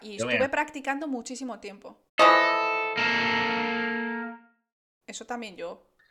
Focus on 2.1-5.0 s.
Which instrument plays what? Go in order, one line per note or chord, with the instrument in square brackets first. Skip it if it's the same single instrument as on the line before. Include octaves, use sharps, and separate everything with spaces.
[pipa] E3 F3 D#5 [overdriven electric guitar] A4
[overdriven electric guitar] A#3 A4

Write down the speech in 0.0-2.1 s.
Y estuve practicando muchísimo tiempo.